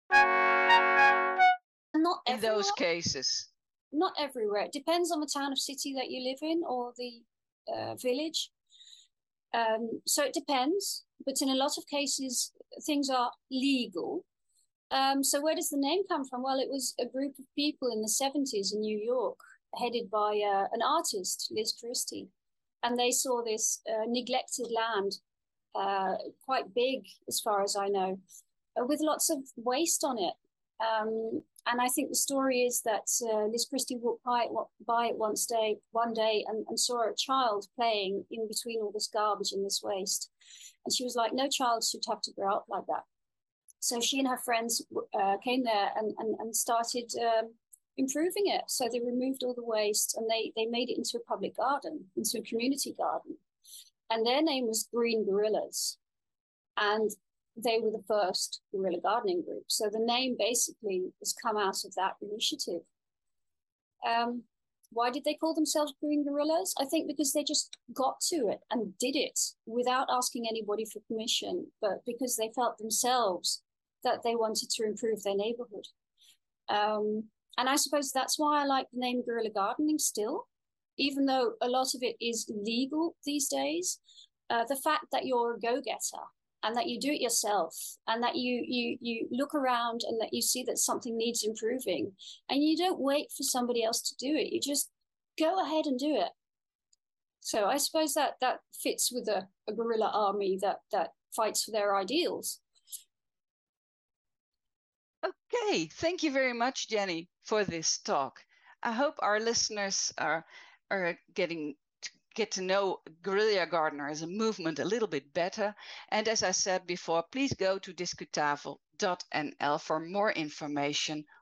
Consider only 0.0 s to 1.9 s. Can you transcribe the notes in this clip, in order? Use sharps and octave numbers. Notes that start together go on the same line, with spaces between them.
A#3 C#4 F#4 G#5
A#5
G#5
F#5